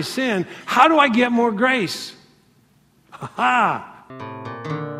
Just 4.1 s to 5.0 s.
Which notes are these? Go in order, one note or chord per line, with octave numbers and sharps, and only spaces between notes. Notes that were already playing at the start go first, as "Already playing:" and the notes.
Already playing: C3
A2
A#2
D#3
D3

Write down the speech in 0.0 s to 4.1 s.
sin, how do I get more grace? Ha!